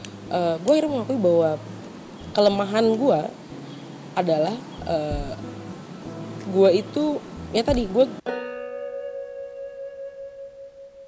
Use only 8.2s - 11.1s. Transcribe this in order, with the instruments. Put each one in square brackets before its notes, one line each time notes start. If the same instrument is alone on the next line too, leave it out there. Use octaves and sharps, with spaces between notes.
[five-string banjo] B3 A#4 [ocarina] C#5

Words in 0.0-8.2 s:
Eh, gue akhirnya mengakui bahwa kelemahan gue adalah eh, gue itu ya tadi gue